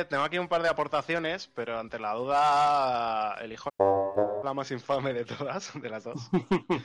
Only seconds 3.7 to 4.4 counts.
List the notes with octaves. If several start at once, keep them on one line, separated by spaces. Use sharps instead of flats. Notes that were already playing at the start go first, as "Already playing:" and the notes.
G2
G#2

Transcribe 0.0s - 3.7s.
tengo aquí un par de aportaciones, pero ante la duda elijo